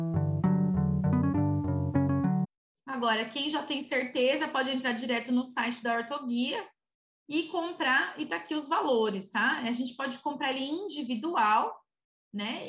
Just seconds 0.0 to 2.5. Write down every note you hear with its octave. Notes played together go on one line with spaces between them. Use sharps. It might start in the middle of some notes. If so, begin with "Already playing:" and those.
Already playing: E3
G2 D3
G2 D3 F#3
E2 D3
F#2 D3
B3
C#4
G2 D3 D4
F#2 C#3
F#2 C#3 C#4
C#4
D3 F#3